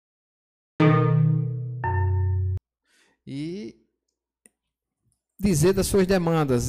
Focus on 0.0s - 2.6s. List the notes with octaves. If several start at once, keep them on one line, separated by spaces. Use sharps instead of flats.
B2 D#3 A4
F#2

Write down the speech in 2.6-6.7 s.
e dizer das suas demandas.